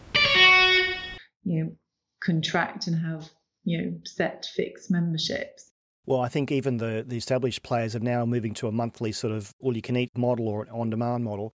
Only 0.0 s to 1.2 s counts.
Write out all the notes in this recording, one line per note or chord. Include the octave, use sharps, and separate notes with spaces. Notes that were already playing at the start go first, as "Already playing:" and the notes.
D5
C#5
F#4